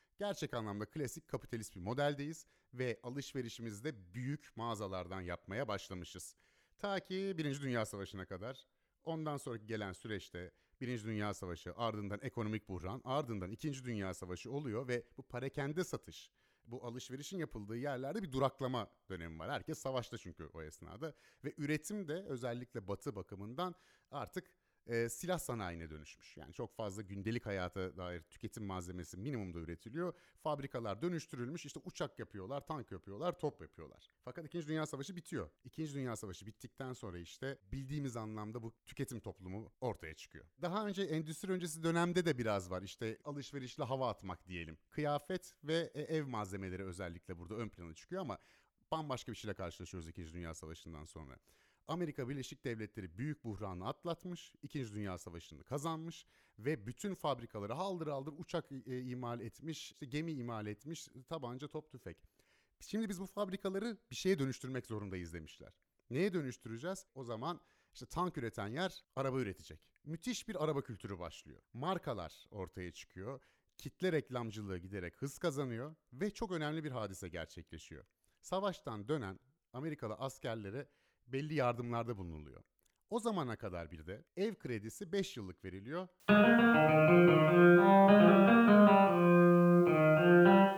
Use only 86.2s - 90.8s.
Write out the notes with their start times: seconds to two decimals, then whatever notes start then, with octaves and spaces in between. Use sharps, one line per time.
86.29 G#3
86.43 A#3
86.59 A#3
86.74 D#3
86.89 D#3
87.08 F3
87.28 D#3
87.48 F3
87.78 G3
88.08 G#3
88.20 F3
88.28 G3
88.48 A#3
88.68 G#3
88.87 G3
89.07 F3
89.87 D#3
90.17 F3
90.45 G3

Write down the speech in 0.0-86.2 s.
gerçek anlamda klasik kapitalist bir modeldeyiz ve alışverişimizde büyük mağazalardan yapmaya başlamışız. Ta ki Birinci Dünya Savaşı'na kadar Ondan sonraki gelen süreçte Birinci Dünya Savaşı, ardından ekonomik buhran, ardından İkinci Dünya Savaşı oluyor ve bu parakende satış, bu alışverişin yapıldığı yerlerde bir duraklama dönemi var. Herkes savaşta çünkü o esnada ve üretim de özellikle batı bakımından artık e, silah sanayine dönüşmüş. Yani çok fazla gündelik hayata dair tüketim malzemesi minimumda üretiliyor. Fabrikalar dönüştürülmüş işte uçak yapıyorlar, tank yapıyorlar, top yapıyorlar. Fakat İkinci Dünya Savaşı bitiyor. İkinci Dünya Savaşı bittikten sonra işte bildiğimiz anlamda bu tüketim toplumu ortaya çıkıyor. Daha önce endüstri öncesi dönemde de biraz var işte alışverişle hava atmak diyelim. Kıyafet ve e, ev malzemeleri özellikle burada ön plana çıkıyor ama bambaşka bir şeyle karşılaşıyoruz İkinci Dünya Savaşı'ndan sonra. Amerika Birleşik Devletleri büyük buhranı atlatmış, İkinci Dünya Savaşı'nı kazanmış ve bütün fabrikaları haldır haldır uçak e, imal etmiş, işte gemi imal etmiş, tabanca, top, tüfek. Şimdi biz bu fabrikaları bir şeye dönüştürmek zorundayız demişler. Neye dönüştüreceğiz? O zaman işte tank üreten yer araba üretecek. Müthiş bir araba kültürü başlıyor. Markalar ortaya çıkıyor. Kitle reklamcılığı giderek hız kazanıyor ve çok önemli bir hadise gerçekleşiyor. Savaştan dönen Amerikalı askerlere belli yardımlarda bulunuluyor. O zamana kadar bir de ev kredisi 5 yıllık veriliyor.